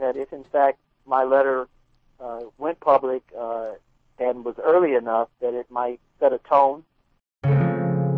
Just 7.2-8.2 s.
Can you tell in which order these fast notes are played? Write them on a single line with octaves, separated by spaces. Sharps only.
C#3 A3 C4 G#3 F3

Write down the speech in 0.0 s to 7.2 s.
that if in fact my letter uh, went public uh, and was early enough that it might set a tone